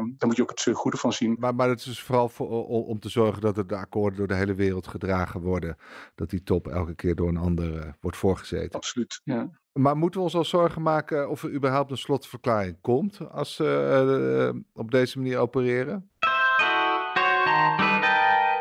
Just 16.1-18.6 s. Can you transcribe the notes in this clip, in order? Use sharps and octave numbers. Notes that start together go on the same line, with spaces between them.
C5 E5
E4 F#4 A4 D#5
F#4 C5 C#5
D#3 D#5 A5 A#5 C6
G3 D#4 A4 B4
A#4 B4 D#5 G5 A5